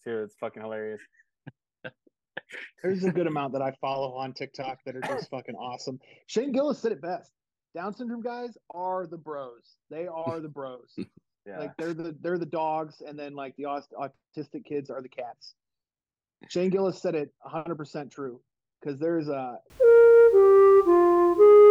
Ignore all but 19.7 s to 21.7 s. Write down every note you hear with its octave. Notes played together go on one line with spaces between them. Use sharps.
C5
A#4
G4
F4
G#4